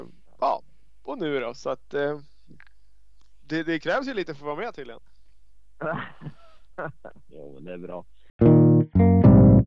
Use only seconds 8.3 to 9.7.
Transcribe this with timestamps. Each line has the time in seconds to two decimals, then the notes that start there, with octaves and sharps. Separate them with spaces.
8.41 A#2 D#3
8.95 F#2 A#3
9.24 A#1 G#2 C3 G3